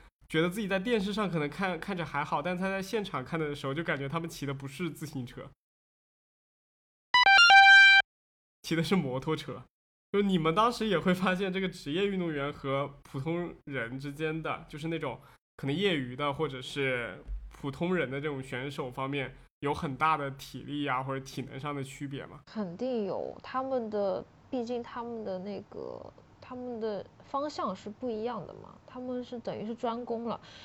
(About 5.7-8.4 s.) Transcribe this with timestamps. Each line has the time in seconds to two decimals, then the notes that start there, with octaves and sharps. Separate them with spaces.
7.14 B5
7.26 G5
7.38 F6
7.50 G5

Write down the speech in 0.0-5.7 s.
觉得自己在电视上可能看看着还好，但他在现场看的时候，就感觉他们骑的不是自行车，